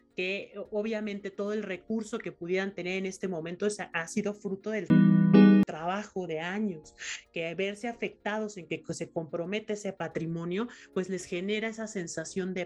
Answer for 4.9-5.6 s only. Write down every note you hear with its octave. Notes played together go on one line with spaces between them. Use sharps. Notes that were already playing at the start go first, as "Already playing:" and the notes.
Already playing: E3 G3 B3 D#4
G3 B3 D#4 G#4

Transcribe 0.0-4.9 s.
que obviamente todo el recurso que pudieran tener en este momento ha sido fruto del